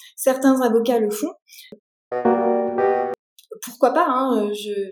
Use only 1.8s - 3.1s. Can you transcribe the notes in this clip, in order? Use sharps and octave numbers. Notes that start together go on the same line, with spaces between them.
B2
G3 A#3 F#4
B2 G4